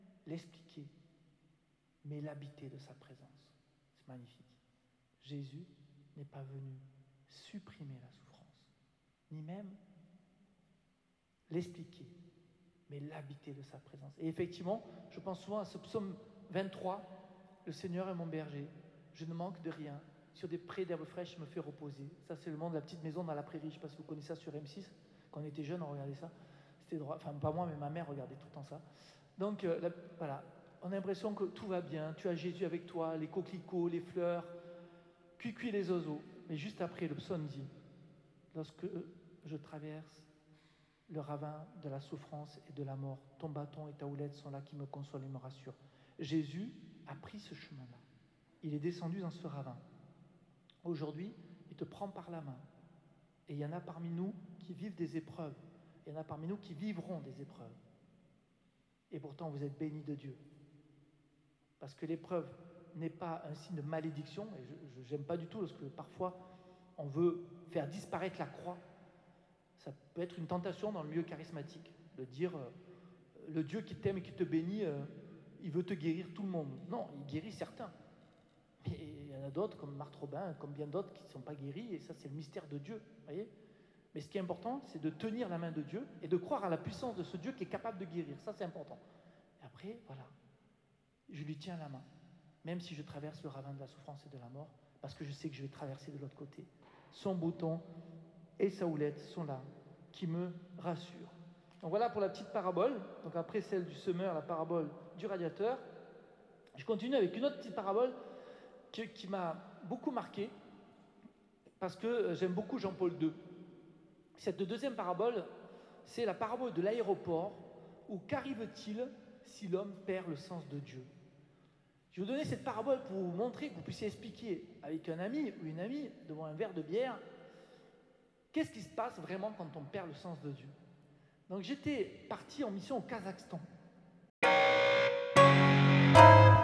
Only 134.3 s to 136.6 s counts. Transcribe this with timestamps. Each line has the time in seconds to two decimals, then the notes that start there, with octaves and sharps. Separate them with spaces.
134.44 D#3 B4 C#5
135.37 C#3 F#3 C#5
136.15 G#2 C#3 D#4 E4 C5